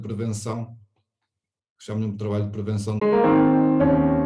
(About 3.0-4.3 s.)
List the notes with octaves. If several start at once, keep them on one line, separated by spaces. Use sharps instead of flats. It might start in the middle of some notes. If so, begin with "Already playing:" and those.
G#3
A#3
D#3 C4
D#3
D#2 C#4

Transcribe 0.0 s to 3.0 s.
prevenção, chamamos de trabalho de prevenção